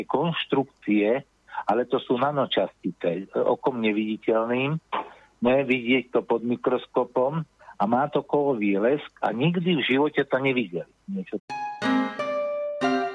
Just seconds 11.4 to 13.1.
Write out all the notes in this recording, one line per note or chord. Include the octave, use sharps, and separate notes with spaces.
G#5
G#3 A#3 C4
D5
C4 G4 F5